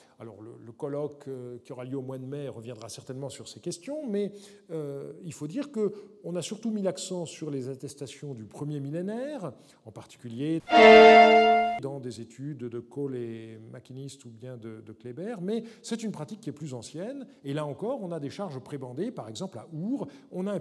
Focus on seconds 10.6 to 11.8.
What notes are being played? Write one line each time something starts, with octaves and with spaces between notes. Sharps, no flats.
A3 D#4 A4 F5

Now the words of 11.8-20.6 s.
dans des études de Cole et McInnes ou bien de, de Kléber, mais c'est une pratique qui est plus ancienne, et là encore, on a des charges prébandées, par exemple à Our, on a un